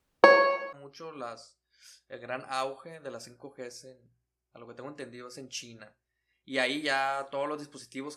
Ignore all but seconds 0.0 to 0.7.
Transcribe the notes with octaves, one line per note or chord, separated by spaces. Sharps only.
C#5